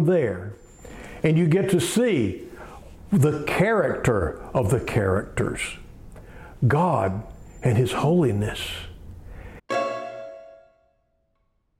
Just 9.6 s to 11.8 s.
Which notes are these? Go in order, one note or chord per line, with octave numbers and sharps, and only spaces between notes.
C#5 E5 F5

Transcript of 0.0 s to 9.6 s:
there. And you get to see the character of the characters God and His holiness,